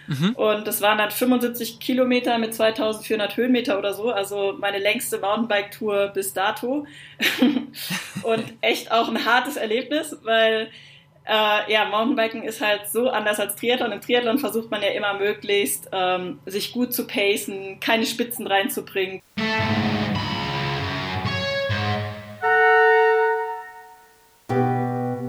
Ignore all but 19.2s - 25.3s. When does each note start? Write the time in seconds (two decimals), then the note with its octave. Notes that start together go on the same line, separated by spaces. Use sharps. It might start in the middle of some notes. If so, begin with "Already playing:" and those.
19.38 A3 A4
19.60 D2 G#2
20.16 C#2 B5
20.80 F#2
21.26 C#5
21.70 G#2
22.42 A4 F#5 A#5
24.49 B2 B3 G4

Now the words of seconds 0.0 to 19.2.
Mhm. Und das waren dann 75 Kilometer mit 2400 Höhenmeter oder so, also meine längste Mountainbike-Tour bis dato. und echt auch ein hartes Erlebnis, weil äh, ja, Mountainbiken ist halt so anders als Triathlon. Im Triathlon versucht man ja immer möglichst, ähm, sich gut zu pacen, keine Spitzen reinzubringen,